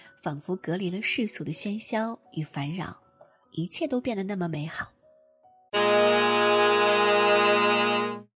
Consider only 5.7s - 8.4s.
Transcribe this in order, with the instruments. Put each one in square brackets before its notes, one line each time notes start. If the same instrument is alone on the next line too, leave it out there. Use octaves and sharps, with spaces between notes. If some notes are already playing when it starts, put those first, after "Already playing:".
[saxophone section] A#2 G#3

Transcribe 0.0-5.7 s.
仿佛隔离了世俗的喧嚣与烦扰，一切都变得那么美好。